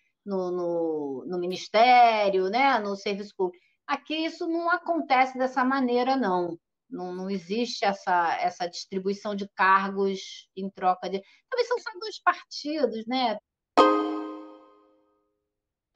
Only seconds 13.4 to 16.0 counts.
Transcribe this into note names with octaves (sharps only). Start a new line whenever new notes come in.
D#4 G#4 C5